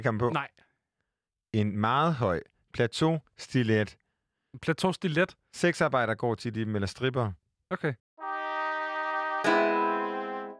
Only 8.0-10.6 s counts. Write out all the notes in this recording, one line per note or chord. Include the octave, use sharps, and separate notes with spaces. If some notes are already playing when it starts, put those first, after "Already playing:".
D#4 G4
G#3 B3 C4 E4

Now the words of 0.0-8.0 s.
ikke har dem på. Nej. En meget høj plateaustilet. Plateau stilet. Sexarbejder går til dem, eller stripper. Okay.